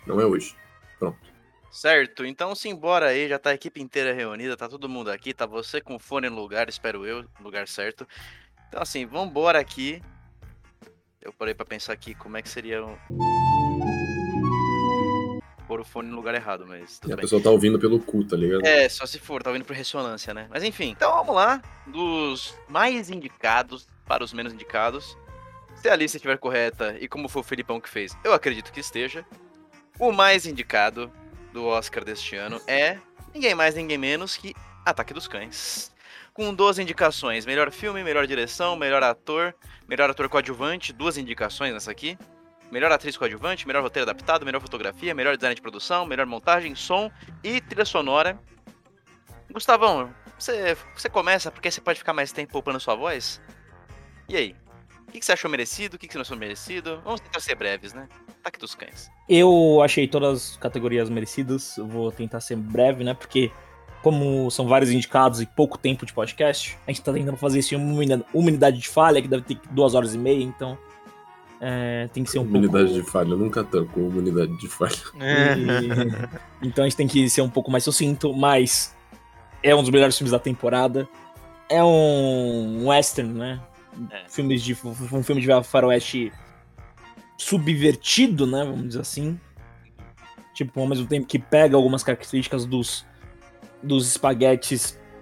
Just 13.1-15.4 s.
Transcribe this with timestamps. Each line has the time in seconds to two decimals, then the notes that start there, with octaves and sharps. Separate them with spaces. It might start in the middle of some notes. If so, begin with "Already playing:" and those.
Already playing: F1 F3
13.20 F2 A5
13.36 F1
13.52 D3
13.69 F3
13.80 F#5
13.85 G#3 G#5
14.01 F3
14.17 F#3
14.35 B1
14.43 C#6
14.50 F#3 B5
14.67 B3
14.83 B3
15.00 G#2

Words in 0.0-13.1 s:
Não é hoje. Pronto. Certo, então simbora aí, já tá a equipe inteira reunida, tá todo mundo aqui, tá você com o fone no lugar, espero eu, no lugar certo. Então assim, vambora aqui. Eu parei pra pensar aqui como é que seria